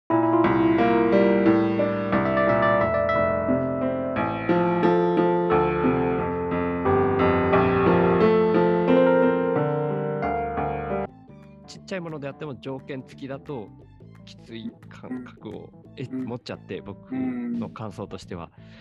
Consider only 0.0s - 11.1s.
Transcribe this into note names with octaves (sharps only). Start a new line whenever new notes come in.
A#2 E4
E4
F4
C2
A#3 A#4
G3
A2
D4
C2 D5
E5
D5
A#2 E5
D5
F1 E5
D5
E5
F1
C3
C4
A1
F3
F3 A4
F3
D2 A4
C3
F2
F2
G1 G4
F2
A#1 G4
F3 A#4
A3 A4
F3
C4 A#4
C5
A#4
C4
D3
G3
D2 F5
D2
G3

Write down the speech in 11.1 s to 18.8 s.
ちっちゃいものであっても条件付きだときつい感覚を持っちゃって僕の感想としては